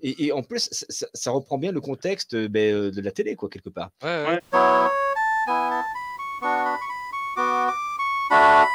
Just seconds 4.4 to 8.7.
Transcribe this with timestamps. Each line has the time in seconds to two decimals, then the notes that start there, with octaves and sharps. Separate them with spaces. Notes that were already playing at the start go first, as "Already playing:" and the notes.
4.53 F#3 B3 E4 C#5
4.85 C#5
5.16 A5
5.47 B3 E4 G#5
5.71 A5
5.95 B5
6.19 C#6
6.41 B3 D4 F#4 C#6
6.65 B5
6.81 C#6
6.89 B5
7.13 C#6
7.36 B3 F#4 D6
7.68 D6
7.99 C#6
8.30 A3 D4 F#4 B5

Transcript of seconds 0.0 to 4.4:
et, et en plus ça, reprend bien le contexte euh, ben, euh, de la télé quoi quelque part. Ouais, ouais.